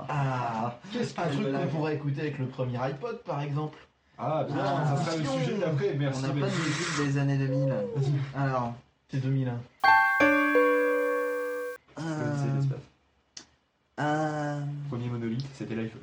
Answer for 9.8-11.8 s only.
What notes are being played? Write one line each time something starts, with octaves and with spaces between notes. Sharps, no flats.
G5 A5 C#6 G6 C7
D4 C#5 D7
B4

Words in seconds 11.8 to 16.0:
C'est euh, l'espace. euh, Premier monolithe, c'était l'iPhone.